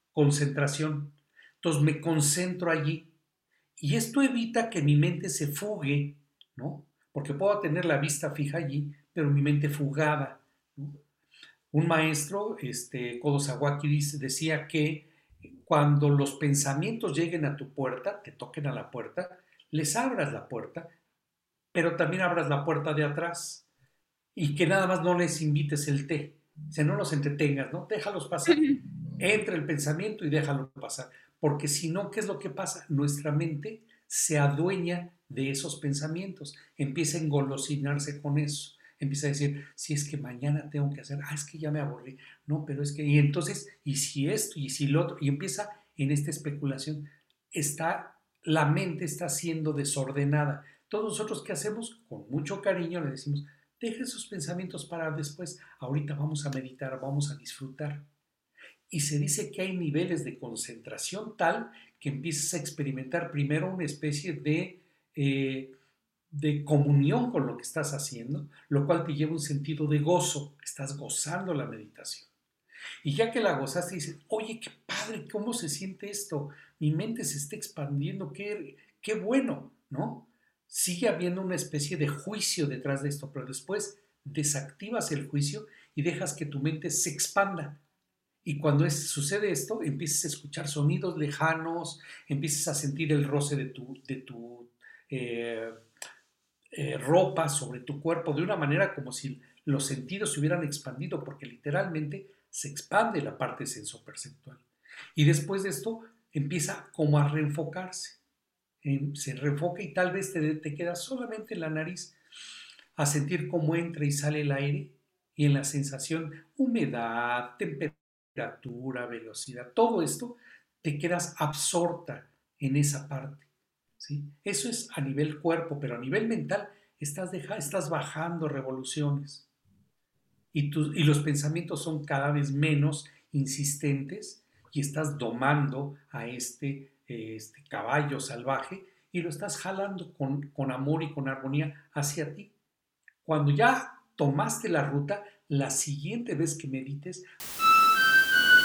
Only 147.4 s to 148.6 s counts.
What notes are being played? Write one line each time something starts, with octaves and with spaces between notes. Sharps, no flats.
E6
G6
F#6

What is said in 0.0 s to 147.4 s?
concentración. Entonces me concentro allí y esto evita que mi mente se fugue, ¿no? Porque puedo tener la vista fija allí, pero mi mente fugada. Un maestro, este, Kodo Sawaki, decía que cuando los pensamientos lleguen a tu puerta, te toquen a la puerta, les abras la puerta, pero también abras la puerta de atrás y que nada más no les invites el té, o sea, no los entretengas, ¿no? Déjalos pasar. Entra el pensamiento y déjalo pasar porque si no, ¿qué es lo que pasa? Nuestra mente se adueña de esos pensamientos, empieza a engolosinarse con eso, empieza a decir, si es que mañana tengo que hacer, ah, es que ya me aburrí, no, pero es que, y entonces, y si esto, y si lo otro, y empieza en esta especulación, está, la mente está siendo desordenada. Todos nosotros, ¿qué hacemos? Con mucho cariño le decimos, deje esos pensamientos para después, ahorita vamos a meditar, vamos a disfrutar y se dice que hay niveles de concentración tal que empiezas a experimentar primero una especie de, eh, de comunión con lo que estás haciendo, lo cual te lleva un sentido de gozo, estás gozando la meditación. Y ya que la gozaste, dices, oye, qué padre, ¿cómo se siente esto? Mi mente se está expandiendo, qué, qué bueno, ¿no? Sigue habiendo una especie de juicio detrás de esto, pero después desactivas el juicio y dejas que tu mente se expanda, y cuando sucede esto, empiezas a escuchar sonidos lejanos, empiezas a sentir el roce de tu, de tu eh, eh, ropa sobre tu cuerpo de una manera como si los sentidos se hubieran expandido, porque literalmente se expande la parte sensoperceptual. Y después de esto empieza como a reenfocarse. se reenfoca y tal vez te, te quedas solamente en la nariz a sentir cómo entra y sale el aire y en la sensación humedad, temperatura, velocidad, todo esto te quedas absorta en esa parte. ¿sí? Eso es a nivel cuerpo, pero a nivel mental estás, estás bajando revoluciones y, y los pensamientos son cada vez menos insistentes y estás domando a este, este caballo salvaje y lo estás jalando con, con amor y con armonía hacia ti. Cuando ya tomaste la ruta, la siguiente vez que medites